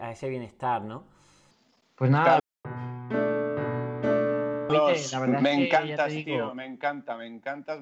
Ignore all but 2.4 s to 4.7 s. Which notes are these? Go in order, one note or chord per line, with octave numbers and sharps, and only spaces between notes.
B2
A3 D4
B2
A3 D4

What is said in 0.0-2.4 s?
a ese bienestar, ¿no? Pues nada,